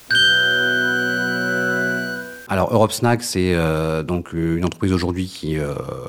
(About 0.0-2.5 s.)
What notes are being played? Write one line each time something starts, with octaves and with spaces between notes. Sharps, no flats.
B2 F#3 B3 E4 F#6 G6 G7